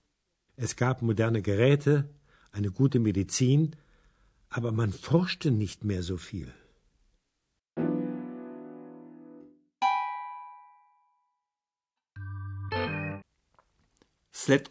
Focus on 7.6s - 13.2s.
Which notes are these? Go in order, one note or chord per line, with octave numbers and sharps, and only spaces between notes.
E3 F#3 B3 D4 F4
G5 G#5 B5
G2
F#2 B3 A4 C5
G2 D#3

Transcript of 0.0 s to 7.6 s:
Es gab moderne Geräte, eine gute Medizin, aber man forschte nicht mehr so viel.